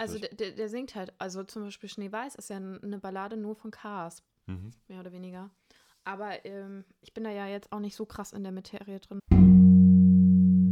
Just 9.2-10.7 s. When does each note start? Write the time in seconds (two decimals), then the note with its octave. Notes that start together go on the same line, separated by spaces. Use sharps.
9.31 F#2